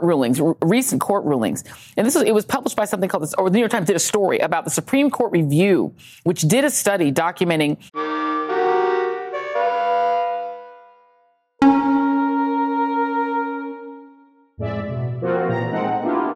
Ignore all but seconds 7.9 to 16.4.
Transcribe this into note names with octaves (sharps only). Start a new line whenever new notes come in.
D#3 D6
F#4 G4 A#4
D5 C#6
B4 F5
C#4 A#4
F2 A2 G#3 D5 E5
B2
F3 A#3 C4 F4 F#4
A#2 E3 G4 A#5
G#3 C4 D#4 A4 F#5
A#3 B3 D4 E4 F4 G4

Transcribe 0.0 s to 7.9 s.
rulings, r- recent court rulings. And this is, it was published by something called this, or the New York Times did a story about the Supreme Court review, which did a study documenting